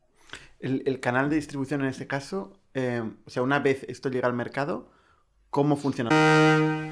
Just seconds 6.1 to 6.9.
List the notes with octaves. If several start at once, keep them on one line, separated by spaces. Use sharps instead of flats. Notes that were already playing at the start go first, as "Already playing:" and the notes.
Already playing: D#3